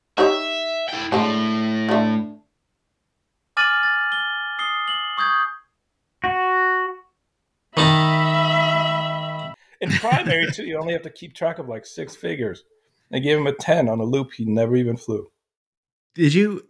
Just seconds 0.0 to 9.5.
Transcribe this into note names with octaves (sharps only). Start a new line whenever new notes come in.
D#4 G4 C#5 E5
E4 G5
A2 G#3 D4
D3 A3
G#5 D6 F6 A6 D#7 F#7
A6
G7
D#6 C7 G7
F#7
C#6 D#6 G6 G#6
F#4
D#3 D#4 E5 A5 B5